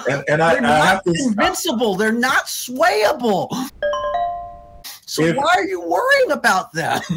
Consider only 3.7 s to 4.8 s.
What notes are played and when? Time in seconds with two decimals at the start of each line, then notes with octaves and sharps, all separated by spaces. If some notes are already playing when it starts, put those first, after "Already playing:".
3.83 D5
3.93 C6
4.04 D5
4.14 F5